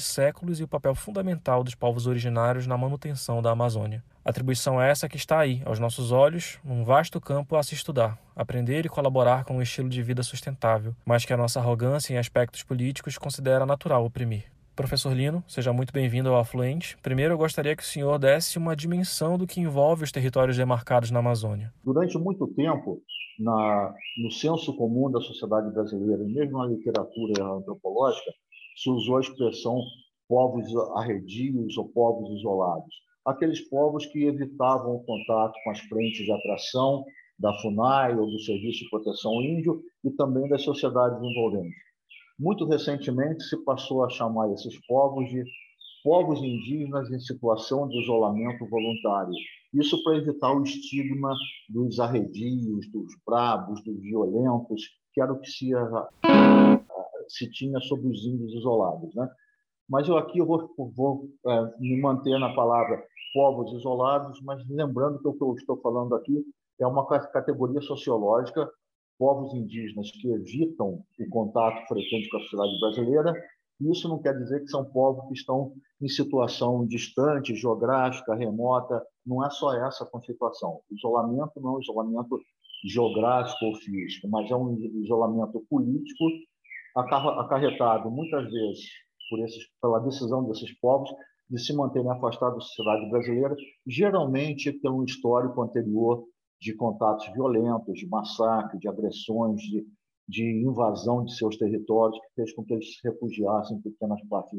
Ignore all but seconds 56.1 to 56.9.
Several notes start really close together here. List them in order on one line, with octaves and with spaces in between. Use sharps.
E4 C#4 G#3 B3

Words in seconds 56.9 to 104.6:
se tinha sobre os índios isolados. Né? Mas eu aqui vou, vou é, me manter na palavra povos isolados, mas lembrando que o que eu estou falando aqui é uma categoria sociológica, povos indígenas que evitam o contato frequente com a sociedade brasileira isso não quer dizer que são povos que estão em situação distante, geográfica, remota. Não é só essa a constituição. O isolamento não é um isolamento geográfico ou físico, mas é um isolamento político acarretado muitas vezes por esses, pela decisão desses povos de se manterem afastados da sociedade brasileira, geralmente pelo histórico anterior de contatos violentos, de massacre, de agressões, de de invasão de seus territórios, que fez com que eles se refugiassem em pequenas partes